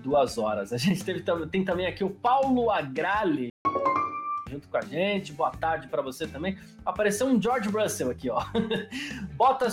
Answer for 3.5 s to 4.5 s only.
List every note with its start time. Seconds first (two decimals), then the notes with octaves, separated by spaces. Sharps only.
3.65 C#6
3.75 C#5
3.85 C6
3.96 D6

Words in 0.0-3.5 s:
duas horas. A gente teve, tem também aqui o Paulo Agrali